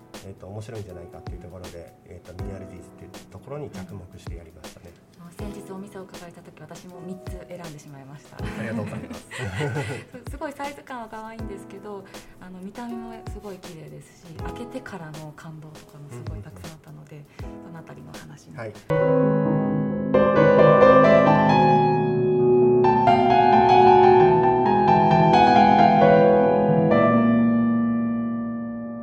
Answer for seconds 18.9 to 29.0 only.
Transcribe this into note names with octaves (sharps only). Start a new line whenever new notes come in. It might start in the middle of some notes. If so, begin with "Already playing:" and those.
Already playing: D#3 B4 C#5
C4
G#3
D#3
D#3
C4
G#3 C5 D5
D#3 B4 C#5
D#3 C5 D5
C4 C5 D5
G#3 D5 E5
D#3 G5 A5
B2 G#5 A#5
A3
F#3
B2
B2
A3
F#3 G5 A5
B2 F5 G5
B2 F#5 G#5
A3 G5 A5
F#5 G#5
F#3
G5 A5
B2
G5 A5
E3 G5 A5
B3 G5 A5
G#3 G#5 A#5
E3 G5 A5
E3 G5 A5
B3 F#5 G#5
G#5
G#3 F5 G5
E3 F5 G5
E3 B4 C#5
B3
G#3
E3
A#2 D5 E5
A#3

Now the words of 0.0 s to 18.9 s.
えーと、面白いんじゃないかっていうところで、えーと、ミニアルディーズっていうところに着目してやりましたね。先日お店を伺えた時私も3つ選んでしまいました。ありがとうございます。すごいサイズ感は可愛いんですけどあの見た目もすごい綺麗ですし開けてからの感動とかもすごいたくさんあったので、そのあたりの話もお